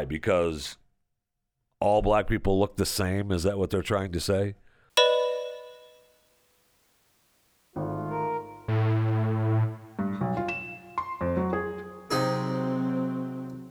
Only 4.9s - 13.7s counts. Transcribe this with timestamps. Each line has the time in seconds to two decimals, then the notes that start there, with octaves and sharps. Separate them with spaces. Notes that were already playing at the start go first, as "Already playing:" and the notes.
4.97 B4 D5 D#5 B5 E7
7.76 G#1 G#3 A3 F4
8.10 A#4
8.68 A2
9.99 G2
10.21 B1
10.37 F4
10.48 E7
10.98 C6
11.21 F2
11.37 F#3
11.53 G#4
12.11 C3 F#3 C4 D#4 G#4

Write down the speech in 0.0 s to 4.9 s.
Because all black people look the same. Is that what they're trying to say?